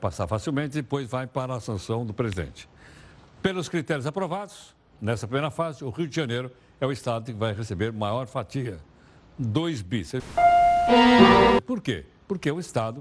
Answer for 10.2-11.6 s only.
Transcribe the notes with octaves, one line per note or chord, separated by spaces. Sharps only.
F5
A#3 B3 A#4
A#1 G3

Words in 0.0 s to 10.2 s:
passar facilmente, depois vai para a sanção do presidente. Pelos critérios aprovados, nessa primeira fase, o Rio de Janeiro é o estado que vai receber maior fatia, 2 bis.